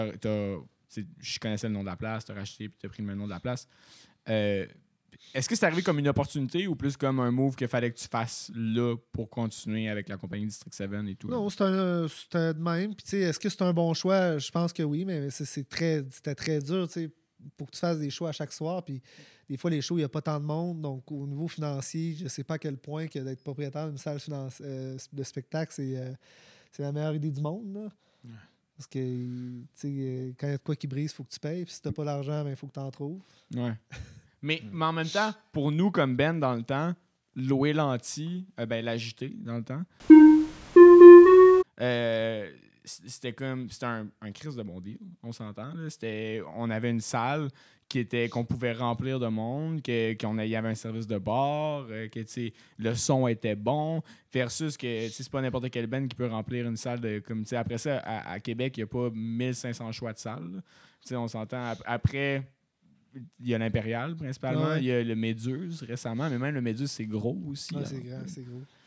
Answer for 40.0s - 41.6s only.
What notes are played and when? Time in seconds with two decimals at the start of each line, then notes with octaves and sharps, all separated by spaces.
40.10 D#4
40.76 F4
41.00 F4
41.25 F#4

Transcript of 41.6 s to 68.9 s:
euh, c'était comme. C'était un, un crise de bon deal, on s'entend. C'était, on avait une salle qui était qu'on pouvait remplir de monde, que- qu'on a- y avait un service de bar, euh, que le son était bon, versus que c'est pas n'importe quel band qui peut remplir une salle de. Comme, après ça, à, à Québec, il n'y a pas 1500 choix de salles. on s'entend. ap- Après, il y a l'Impérial principalement, Ouais. il y a le Méduse récemment, mais même le Méduse, c'est gros aussi. Ouais, c'est grand, c'est gros.